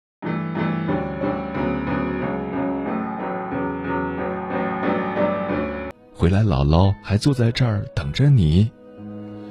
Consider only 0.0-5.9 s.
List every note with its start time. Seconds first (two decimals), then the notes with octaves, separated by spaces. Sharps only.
0.22 G2 E3 A3
0.55 G2 E3 A3
0.88 D2 D3 G3 C#4
1.21 D2 D3 G3 C#4
1.55 D2 C#3 F#3 B3
1.87 D2 C#3 F#3 B3
2.20 C#2 C#3 F#3
2.53 C#2 C#3 F#3
2.85 A1 A2 F#3 A3
3.19 A1 A2 F#3 A3
3.51 E2 C#3 F#3
3.84 E2 C#3 F#3
4.18 A1 A2 F#3
4.50 A1 A2 F#3
4.83 A1 G2 F#3 A3 D4
5.16 A1 G2 F#3 A3 D4
5.49 D2 D3 A3 C#4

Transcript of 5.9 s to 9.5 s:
回来姥姥还坐在这儿等着你。”